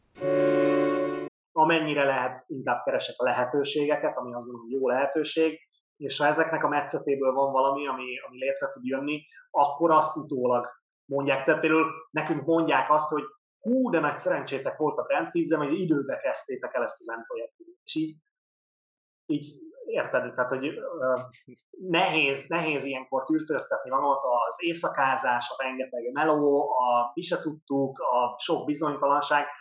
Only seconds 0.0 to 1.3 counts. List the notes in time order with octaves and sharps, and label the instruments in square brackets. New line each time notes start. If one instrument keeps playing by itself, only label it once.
[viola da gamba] D3 F4 F#4 [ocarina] C#5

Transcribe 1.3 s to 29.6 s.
amennyire lehet inkább keresek a lehetőségeket, ami azt gondolom jó lehetőség, és ha ezeknek a metszetéből van valami, ami, ami létre tud jönni, akkor azt utólag mondják. Tehát például nekünk mondják azt, hogy hú, de nagy szerencsétek volt a brandfizem, hogy időbe kezdtétek el ezt az projektet. És így, így érted, tehát, hogy uh, nehéz, nehéz ilyenkor tűrtőztetni magamat az éjszakázás, a rengeteg meló, a mi se tudtuk, a sok bizonytalanság,